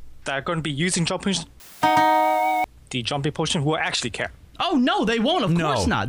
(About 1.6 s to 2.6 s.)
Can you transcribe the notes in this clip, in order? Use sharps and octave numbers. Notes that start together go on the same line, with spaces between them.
D#4 F#5
D#4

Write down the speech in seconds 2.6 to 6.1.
the jumping potion will actually care. Oh no, they won't. Of course not.